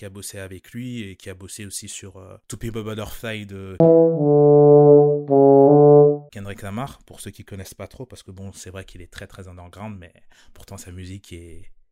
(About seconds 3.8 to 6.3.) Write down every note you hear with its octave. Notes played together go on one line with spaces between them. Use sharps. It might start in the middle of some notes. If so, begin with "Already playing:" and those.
Already playing: E3
D3
C#3
D3